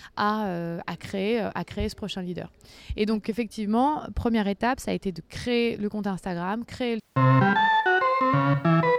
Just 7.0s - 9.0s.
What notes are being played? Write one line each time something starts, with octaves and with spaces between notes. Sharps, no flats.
C3
G3
A5
F#4
C5
C4
C#3
E3
B4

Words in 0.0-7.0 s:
à, euh, à, créer, à créer ce prochain leader. Et donc, effectivement, première étape, ça a été de créer le compte Instagram, créer le